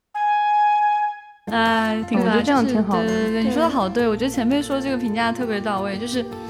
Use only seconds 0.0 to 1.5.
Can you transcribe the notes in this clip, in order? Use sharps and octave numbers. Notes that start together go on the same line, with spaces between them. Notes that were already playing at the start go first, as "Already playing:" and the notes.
G#5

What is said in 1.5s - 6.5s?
哎，挺我觉得这样挺好的对对对，你说的好对，我觉得前辈说这个评价特别到位，就是